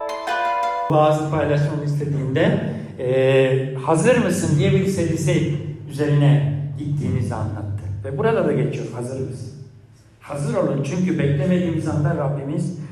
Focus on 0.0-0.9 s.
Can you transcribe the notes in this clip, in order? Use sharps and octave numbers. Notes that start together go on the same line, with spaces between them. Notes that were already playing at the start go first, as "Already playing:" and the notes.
Already playing: E4 A4 D5
C6
F4 B4 D5 G5
F5
F5